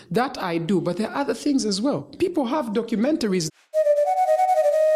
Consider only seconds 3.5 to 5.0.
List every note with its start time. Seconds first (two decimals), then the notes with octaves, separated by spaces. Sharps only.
3.74 D#5
3.84 D5
3.96 D5
4.06 F#5
4.17 F#5
4.27 D#5
4.38 F#5
4.48 F#5
4.56 D#5
4.63 D5
4.72 D#5